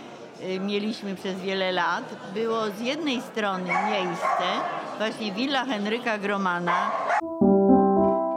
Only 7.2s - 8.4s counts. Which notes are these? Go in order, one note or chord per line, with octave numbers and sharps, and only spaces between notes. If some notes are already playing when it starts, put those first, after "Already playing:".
Already playing: E4
G3
C4
E4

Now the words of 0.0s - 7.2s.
y, mieliśmy przez wiele lat, było z jednej strony miejsce, właśnie willa Henryka Gromana,